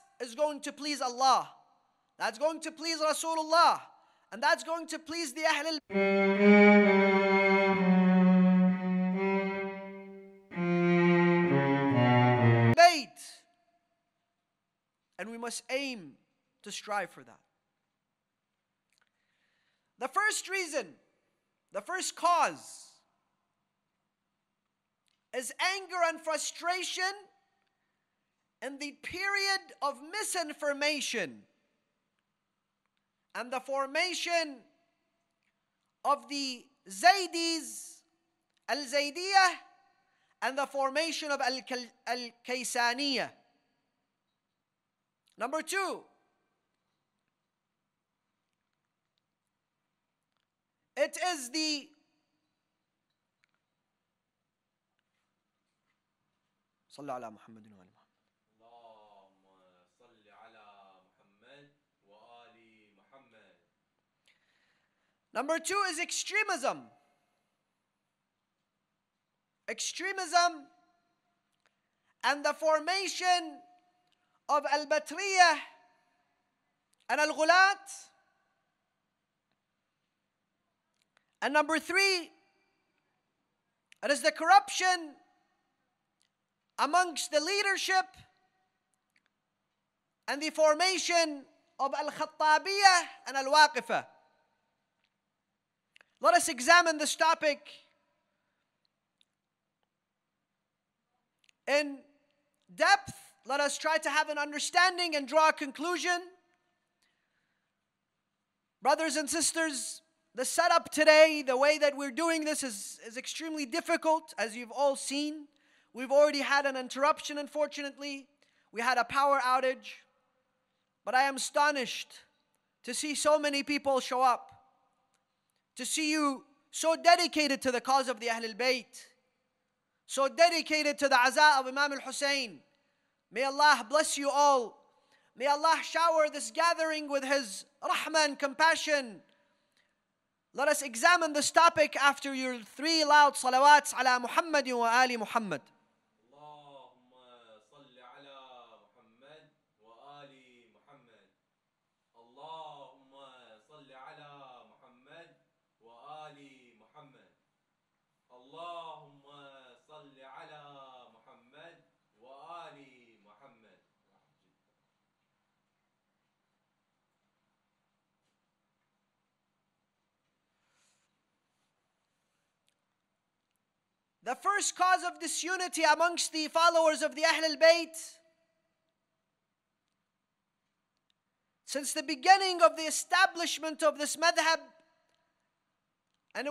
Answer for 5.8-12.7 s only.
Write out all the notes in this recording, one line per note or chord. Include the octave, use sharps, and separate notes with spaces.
G3
G#3
G3
F#3
F#3
G3
F3
C#3
B2
A#2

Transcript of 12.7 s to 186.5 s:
Bayt. And we must aim to strive for that. The first reason, the first cause, is anger and frustration in the period of misinformation and the formation of the Zaydis, Al Zaydiyah, and the formation of Al Kaysaniyah. Number two, it is the صلى على محمد وآل محمد اللهم صل على محمد وآل محمد Number two is extremism. Extremism and the formation of Al Batriyah and Al And number three, it is the corruption amongst the leadership and the formation of Al Khattabiyah and Al Waqifah. Let us examine this topic in depth. Let us try to have an understanding and draw a conclusion. Brothers and sisters, the setup today, the way that we're doing this is, is extremely difficult, as you've all seen. We've already had an interruption, unfortunately. We had a power outage. But I am astonished to see so many people show up to see you so dedicated to the cause of the Ahl al-Bayt, so dedicated to the Aza of Imam al-Hussein. May Allah bless you all. May Allah shower this gathering with His rahmah and compassion. Let us examine this topic after your three loud salawats ala Muhammad wa ali Muhammad. The first cause of disunity amongst the followers of the Ahl al Bayt since the beginning of the establishment of this madhab, and